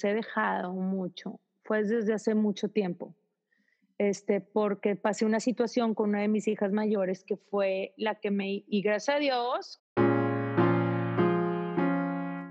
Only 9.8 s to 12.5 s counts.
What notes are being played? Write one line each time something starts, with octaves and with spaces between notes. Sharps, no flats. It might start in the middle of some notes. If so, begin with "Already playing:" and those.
A#2 G#3 C#4 F4
A#2 F3 C#4 F4
F3 G#3 F4
F3 C#4 F4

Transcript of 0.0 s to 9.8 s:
he dejado mucho fue desde hace mucho tiempo. Este, porque pasé una situación con una de mis hijas mayores que fue la que me, y gracias a Dios,